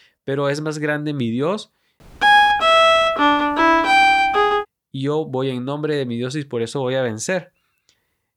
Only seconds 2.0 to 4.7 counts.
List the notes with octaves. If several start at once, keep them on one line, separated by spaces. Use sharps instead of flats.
G#5
E5
D4
E4
G5
G#4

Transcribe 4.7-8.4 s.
y yo voy en nombre de mi Dios y por eso voy a vencer.